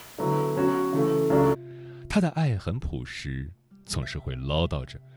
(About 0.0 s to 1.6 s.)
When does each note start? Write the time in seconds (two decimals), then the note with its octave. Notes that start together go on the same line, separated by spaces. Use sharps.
0.18 D3 F#3 B3 E4
0.56 F#3 C#4 F#4 C#5
0.93 C#3 E3 A3
1.30 C#2 C#3 F#3 A3 D4